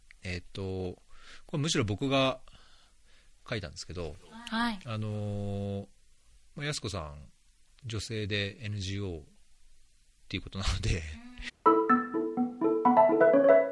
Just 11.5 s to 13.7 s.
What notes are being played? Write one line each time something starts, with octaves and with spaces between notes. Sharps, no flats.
E4 A4 B5 E6
B3 E6 A6
E4 A4
B3
E4 A4
B3 F#5 B5
E5 A5
E4 A4
B4 E5
C#4 C#5
C#5
B4 E5